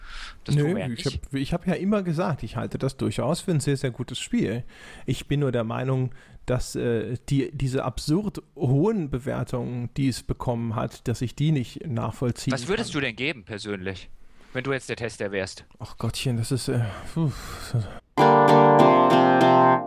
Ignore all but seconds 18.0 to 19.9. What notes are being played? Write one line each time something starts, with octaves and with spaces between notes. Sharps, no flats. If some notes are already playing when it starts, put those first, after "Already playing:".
D3 G3 A#3 D4
D3 G3 A#3 D4
C3 F3 C4
C3 F3 C4
C3 F3 C4